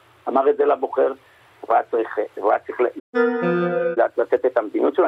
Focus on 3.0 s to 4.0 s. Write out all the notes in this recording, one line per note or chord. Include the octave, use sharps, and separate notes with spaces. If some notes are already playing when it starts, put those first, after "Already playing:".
B3 A#4
F3 B4